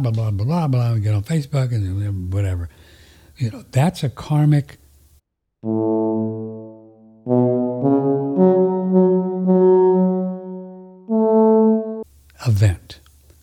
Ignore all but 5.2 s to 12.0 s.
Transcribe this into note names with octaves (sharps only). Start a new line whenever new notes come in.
A2
B2
C#3
F#3
F#3
F#3
A3